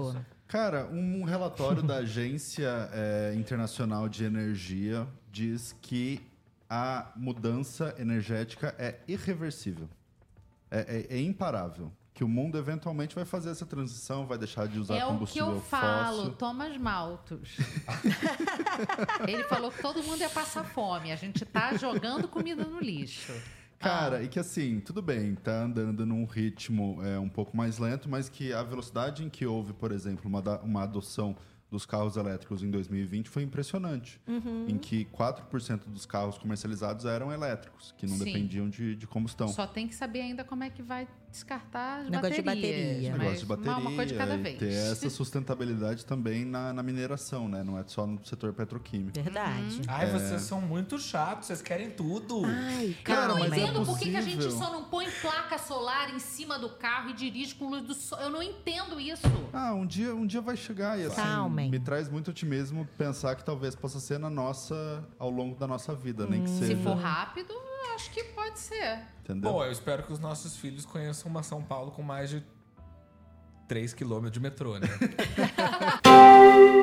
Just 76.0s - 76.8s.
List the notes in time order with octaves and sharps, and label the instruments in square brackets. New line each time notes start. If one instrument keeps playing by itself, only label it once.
[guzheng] C4 [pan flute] G4